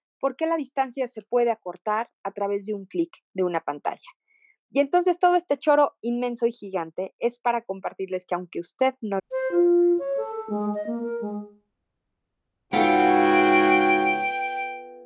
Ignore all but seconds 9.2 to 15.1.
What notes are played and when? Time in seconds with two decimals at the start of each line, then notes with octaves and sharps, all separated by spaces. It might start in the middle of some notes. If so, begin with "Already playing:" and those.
9.31 C5
9.51 F4
9.99 C#5
10.17 A4
10.36 A4
10.50 G#3
10.74 D#5
10.87 A#3
11.03 A#4
11.21 G#3
12.73 G#2 C#3 B3 F4 F#4 A4 G5